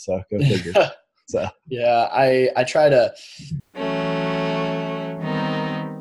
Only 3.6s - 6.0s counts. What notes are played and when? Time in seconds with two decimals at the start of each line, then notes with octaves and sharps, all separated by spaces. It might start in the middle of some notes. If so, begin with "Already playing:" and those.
3.76 E3 F#3 A3 C#4
5.20 D#3 G3 B3 C4 D#4 A#4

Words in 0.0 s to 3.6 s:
So go figure. so yeah, I I try to,